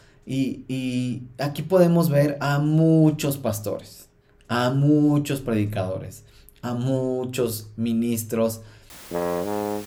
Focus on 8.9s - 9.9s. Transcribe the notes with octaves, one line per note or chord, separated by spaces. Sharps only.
F2
G#2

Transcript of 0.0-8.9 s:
y, aquí podemos ver a muchos pastores, a muchos predicadores, a muchos ministros